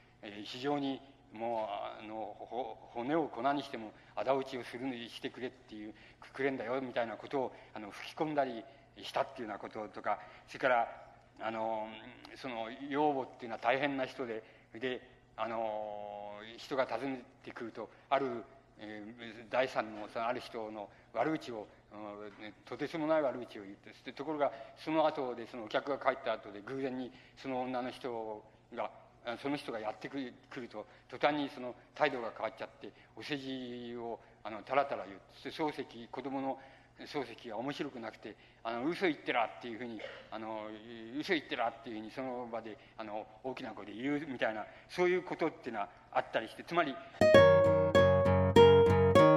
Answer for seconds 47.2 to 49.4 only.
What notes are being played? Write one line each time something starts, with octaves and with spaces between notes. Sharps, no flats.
D#5
F#2 D#3 C#5
F#2 D#3
F#2 C#3 C#5
F#2 C#3
F#2 C#3 A#4
F#2 C#3
D#3 C#5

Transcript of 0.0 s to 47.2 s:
え、非常にもうあの骨を粉にしても仇討ちをするしてくれっていうくくれんだよみたいなことをあの吹き込んだりしたっていうようなこととかそれからあのその養母っていうのは大変な人でであの人が訪ねてくるとある、えー、第三のそのある人の悪口を、うん、とてつもない悪口を言ってところがその後でそのお客が帰った後で偶然にその女の人がその人がやってくると途端にその態度が変わっちゃってお世辞をあのたらたら言って漱石子供の漱石が面白くなくて「あの嘘言ってら」っていうふうに「あの嘘言ってら」っていうふうにその場であの大きな声で言うみたいなそういうことっていうのはあったりしてつまり